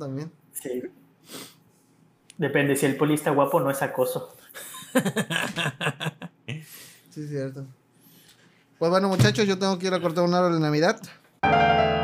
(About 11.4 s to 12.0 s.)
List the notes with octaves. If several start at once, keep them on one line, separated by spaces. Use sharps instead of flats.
E2 D3 A3 G5
F5
G5
F5
E5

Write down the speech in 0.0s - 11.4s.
También. Sí. Depende, si el poli está guapo, no es acoso. Sí, es cierto. Pues bueno, muchachos, yo tengo que ir a cortar un árbol de Navidad.